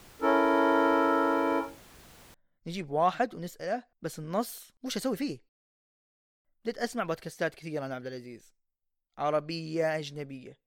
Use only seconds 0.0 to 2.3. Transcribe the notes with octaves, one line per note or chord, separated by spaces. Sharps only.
C#4 E4 A4 A#4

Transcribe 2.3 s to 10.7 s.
نجيب واحد ونسأله بس النص وش أسوي فيه؟ بديت أسمع بودكاستات كثيرة أنا عبد العزيز. عربية أجنبية.